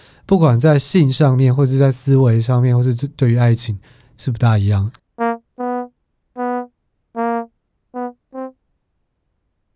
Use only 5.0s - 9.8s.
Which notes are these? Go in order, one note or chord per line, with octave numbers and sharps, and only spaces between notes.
A#3
B3
B3
A#3
B3
C4